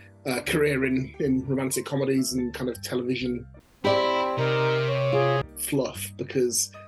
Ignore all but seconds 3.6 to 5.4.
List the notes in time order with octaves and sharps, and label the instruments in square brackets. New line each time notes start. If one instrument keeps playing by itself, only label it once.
[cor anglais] C4 [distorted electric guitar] E4 [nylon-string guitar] G4 D5
[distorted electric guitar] C3 [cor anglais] D#4 [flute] A#4
[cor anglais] C#5
[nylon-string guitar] F4 [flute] G#4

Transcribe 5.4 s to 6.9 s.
fluff because